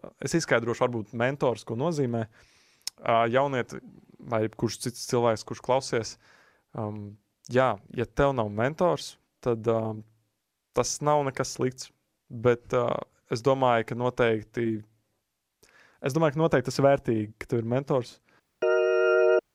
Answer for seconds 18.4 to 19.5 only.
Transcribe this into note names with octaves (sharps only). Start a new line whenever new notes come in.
F#4 A#4 D#5 F6